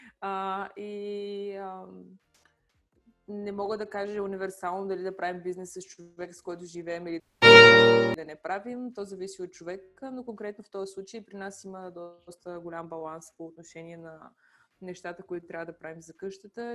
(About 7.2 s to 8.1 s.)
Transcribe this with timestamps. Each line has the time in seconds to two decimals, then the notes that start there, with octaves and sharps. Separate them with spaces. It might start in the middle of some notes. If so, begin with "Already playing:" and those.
7.42 A#2 G3 A#3 C#4 A#4